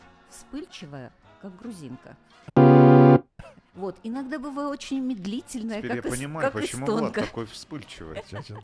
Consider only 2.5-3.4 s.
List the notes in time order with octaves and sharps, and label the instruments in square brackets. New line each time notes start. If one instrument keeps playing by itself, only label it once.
[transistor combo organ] C#3 B3 F4 G4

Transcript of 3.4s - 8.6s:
Вот, иногда бываю очень медлительная, Теперь я как, эс- понимаю, как почему Влад такой вспыльчивый.